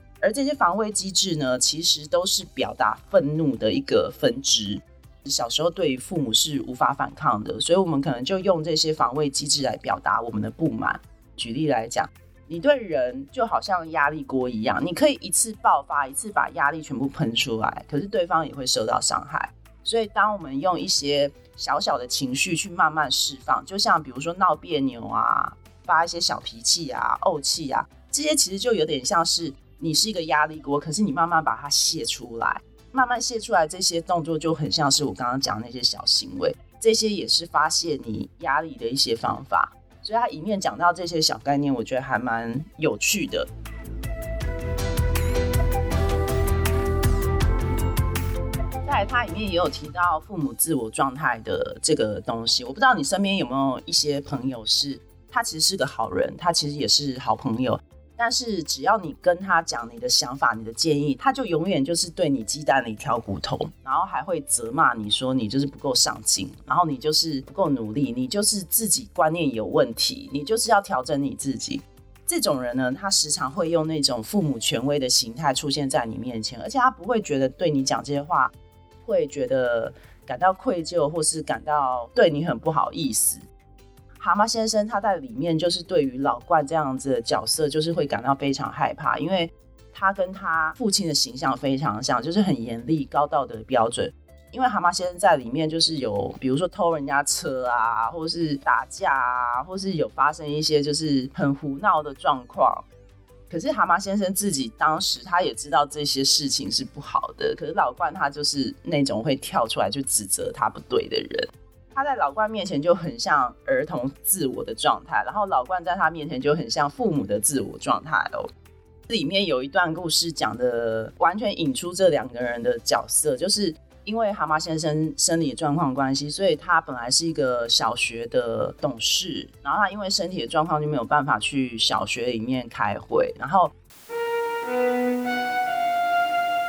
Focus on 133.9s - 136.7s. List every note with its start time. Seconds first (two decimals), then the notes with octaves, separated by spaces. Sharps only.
134.11 A#4
134.66 B3
135.26 F#5
135.68 F5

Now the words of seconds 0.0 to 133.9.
而这些防卫机制呢，其实都是表达愤怒的一个分支。”小时候对于父母是无法反抗的，所以我们可能就用这些防卫机制来表达我们的不满。举例来讲，你对人就好像压力锅一样，你可以一次爆发，一次把压力全部喷出来，可是对方也会受到伤害。所以，当我们用一些小小的情绪去慢慢释放，就像比如说闹别扭啊，发一些小脾气啊、怄气啊，这些其实就有点像是你是一个压力锅，可是你慢慢把它泄出来。慢慢泄出来，这些动作就很像是我刚刚讲那些小行为，这些也是发泄你压力的一些方法。所以他一面讲到这些小概念，我觉得还蛮有趣的。在他里面也有提到父母自我状态的这个东西，我不知道你身边有没有一些朋友是，他其实是个好人，他其实也是好朋友。但是只要你跟他讲你的想法、你的建议，他就永远就是对你鸡蛋里挑骨头，然后还会责骂你说你就是不够上进，然后你就是不够努力，你就是自己观念有问题，你就是要调整你自己。这种人呢，他时常会用那种父母权威的形态出现在你面前，而且他不会觉得对你讲这些话会觉得感到愧疚，或是感到对你很不好意思。蛤蟆先生他在里面就是对于老冠这样子的角色，就是会感到非常害怕，因为他跟他父亲的形象非常像，就是很严厉、高道德标准。因为蛤蟆先生在里面就是有，比如说偷人家车啊，或是打架啊，或是有发生一些就是很胡闹的状况。可是蛤蟆先生自己当时他也知道这些事情是不好的，可是老冠他就是那种会跳出来就指责他不对的人。他在老冠面前就很像儿童自我的状态，然后老冠在他面前就很像父母的自我状态哦。里面有一段故事讲的完全引出这两个人的角色，就是因为蛤蟆先生生理状况关系，所以他本来是一个小学的董事，然后他因为身体的状况就没有办法去小学里面开会，然后